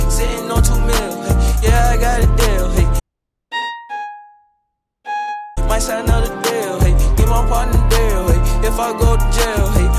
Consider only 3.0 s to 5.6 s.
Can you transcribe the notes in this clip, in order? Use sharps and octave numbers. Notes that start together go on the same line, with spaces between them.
A#5
G#5
G#5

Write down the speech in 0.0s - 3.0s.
Sitting on two mil, hey. Yeah, I got a deal, hey.